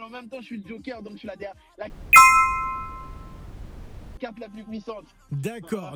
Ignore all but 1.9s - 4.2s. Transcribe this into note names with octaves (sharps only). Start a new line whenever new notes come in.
C6 E6 C7 D#7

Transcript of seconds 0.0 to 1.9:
En même temps, je suis le Joker, donc je suis la, la